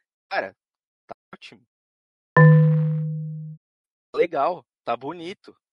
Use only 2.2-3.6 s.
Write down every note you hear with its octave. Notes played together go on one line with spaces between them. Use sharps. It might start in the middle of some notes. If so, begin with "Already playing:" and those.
D#3